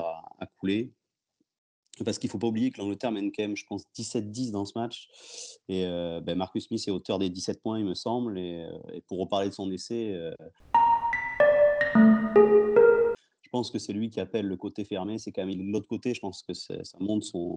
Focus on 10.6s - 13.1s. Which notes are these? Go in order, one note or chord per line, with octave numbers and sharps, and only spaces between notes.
A#5
B6
D5
A#6
A3
G#4
A#4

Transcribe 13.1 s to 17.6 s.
je pense que c'est lui qui appelle le côté fermé. C'est quand même de l'autre côté. Je pense que ça montre son,